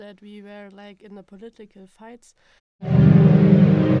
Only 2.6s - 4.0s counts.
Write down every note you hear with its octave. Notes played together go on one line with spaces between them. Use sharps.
F2 G#2 C3 D#3 F#3 G3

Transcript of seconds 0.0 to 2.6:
that we were like in the political fights,